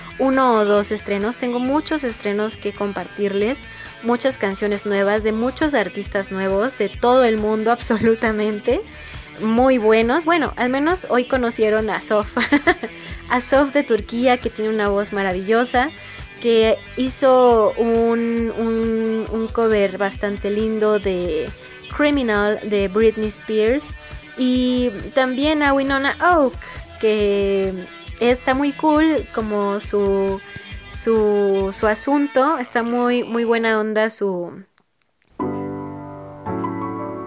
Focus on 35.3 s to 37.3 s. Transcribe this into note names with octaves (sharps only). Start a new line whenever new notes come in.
G2 D3 G3 B3 B5
A2 F#3 C#4 E4 A5
B5
C#6
D5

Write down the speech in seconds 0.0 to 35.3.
uno o dos estrenos, tengo muchos estrenos que compartirles, muchas canciones nuevas de muchos artistas nuevos de todo el mundo absolutamente muy buenos. Bueno, al menos hoy conocieron a Sof. a Sof de Turquía, que tiene una voz maravillosa. Que hizo un, un, un cover bastante lindo de Criminal de Britney Spears. Y también a Winona Oak, que está muy cool como su, su, su asunto. Está muy, muy buena onda su,